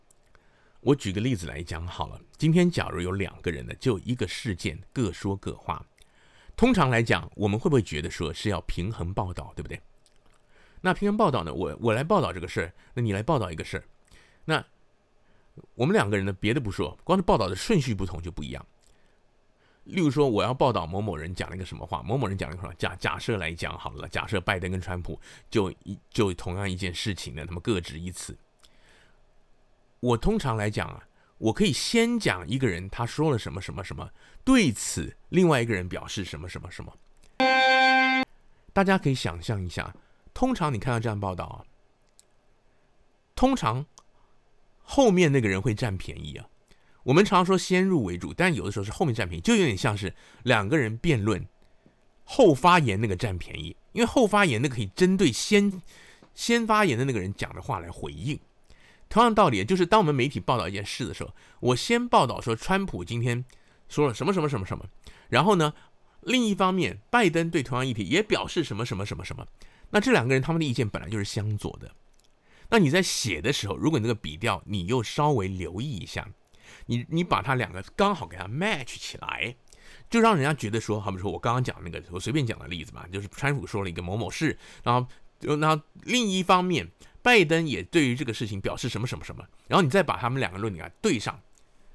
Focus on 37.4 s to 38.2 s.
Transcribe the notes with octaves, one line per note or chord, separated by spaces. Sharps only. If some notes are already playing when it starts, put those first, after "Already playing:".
Already playing: C4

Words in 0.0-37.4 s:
我举个例子来讲好了，今天假如有两个人呢，就一个事件各说各话，通常来讲，我们会不会觉得说是要平衡报道，对不对？那平衡报道呢，我我来报道这个事儿，那你来报道一个事儿，那我们两个人呢，别的不说，光是报道的顺序不同就不一样。例如说，我要报道某某人讲了一个什么话，某某人讲了一个什么，假假设来讲好了，假设拜登跟川普就一就同样一件事情呢，他们各执一词。我通常来讲啊，我可以先讲一个人他说了什么什么什么，对此另外一个人表示什么什么什么。